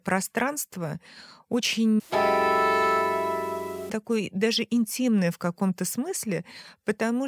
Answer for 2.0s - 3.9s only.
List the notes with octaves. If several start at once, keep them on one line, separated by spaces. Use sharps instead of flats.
F#2 G#3 E4 G4 A4 E5